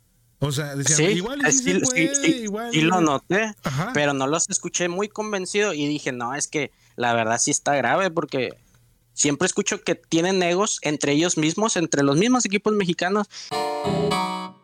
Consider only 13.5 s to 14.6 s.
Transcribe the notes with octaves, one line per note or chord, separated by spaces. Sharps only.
D3 D4 F4 A#4
E2 G2 C#3
F#3 D#4 C#5 B5 D6